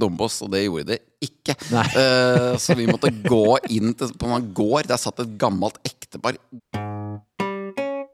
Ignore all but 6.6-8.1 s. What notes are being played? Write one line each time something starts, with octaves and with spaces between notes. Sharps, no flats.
G#2
G3
C#4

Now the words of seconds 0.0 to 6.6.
Dombås. Og det gjorde det ikke. Eh, så vi måtte gå inn til, på en gård. Der satt et gammelt ektepar.